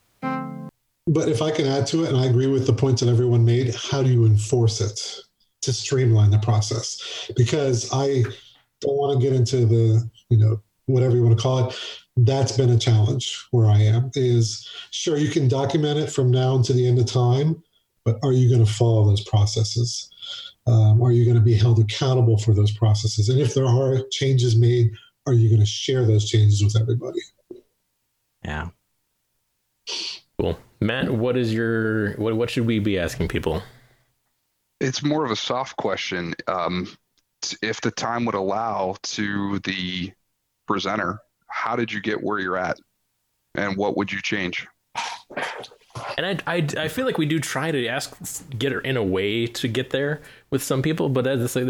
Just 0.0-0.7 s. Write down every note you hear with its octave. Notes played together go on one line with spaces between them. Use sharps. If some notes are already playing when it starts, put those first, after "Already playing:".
D3 F3 A3 C4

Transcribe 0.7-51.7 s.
But if I can add to it, and I agree with the points that everyone made, how do you enforce it to streamline the process? Because I don't want to get into the you know whatever you want to call it that's been a challenge where I am is sure you can document it from now until the end of time, but are you going to follow those processes? Um, are you going to be held accountable for those processes? And if there are changes made, are you going to share those changes with everybody? Yeah. Cool. Matt, what is your what what should we be asking people? It's more of a soft question. Um, if the time would allow to the presenter how did you get where you're at and what would you change and I, I, I feel like we do try to ask get her in a way to get there with some people but that is that